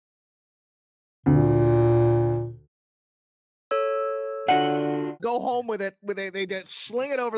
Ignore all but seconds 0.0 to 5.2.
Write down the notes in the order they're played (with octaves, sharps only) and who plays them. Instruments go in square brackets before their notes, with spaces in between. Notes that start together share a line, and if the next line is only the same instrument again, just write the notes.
[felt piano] D2 [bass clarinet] A#2
[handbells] A4 C#5 E6
[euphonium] D3 [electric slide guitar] D4 F4 F#4 [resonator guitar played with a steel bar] F#5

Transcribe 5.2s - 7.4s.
go home with it. With they they just sling it over